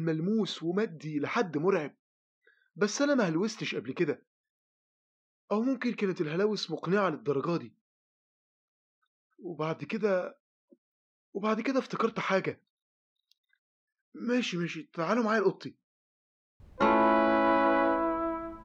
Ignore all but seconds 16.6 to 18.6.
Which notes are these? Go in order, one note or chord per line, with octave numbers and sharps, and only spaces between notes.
A3 C#4 E4 F4 B4